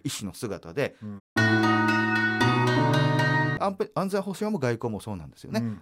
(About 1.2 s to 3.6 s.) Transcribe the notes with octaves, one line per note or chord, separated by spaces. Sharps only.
A2 F#4
D#4
F#4
F#4
B2 D#4
D#4
D3
D#4
D#4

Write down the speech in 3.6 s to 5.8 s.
安全保障も外交もそうなんですよね、うん。